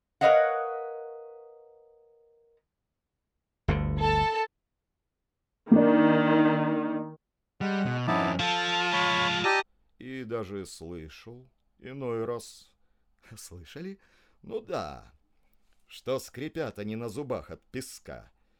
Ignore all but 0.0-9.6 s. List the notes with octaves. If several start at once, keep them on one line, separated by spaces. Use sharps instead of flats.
A#4 B4 C#5 D#5 F5 F#5
G1 D2 D3
A4 A5
D#3 A#3 D4
G3 G#3 F#5
B2
F2 B3 C#4 D#4 E4 A5 D6
F3 F4 A4 A5
F3 G#3 C#5 B5
G4 D5 D#5 A5 A#5 E6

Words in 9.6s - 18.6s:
и даже слышал, иной раз». «Слышали? Ну да, что скрипят они на зубах от песка.